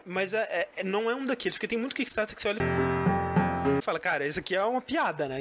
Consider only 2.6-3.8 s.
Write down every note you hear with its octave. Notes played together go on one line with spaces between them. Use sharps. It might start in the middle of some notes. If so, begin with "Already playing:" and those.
Already playing: F2 C3
C3
F2
F2
C#3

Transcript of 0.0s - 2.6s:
Mas é, é, não é um daqueles, porque tem muito Kickstarter que você olha e